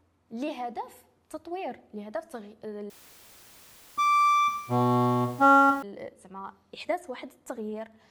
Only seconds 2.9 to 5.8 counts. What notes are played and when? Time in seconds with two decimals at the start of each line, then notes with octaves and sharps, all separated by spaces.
3.98 D6
4.70 B2
5.40 C#4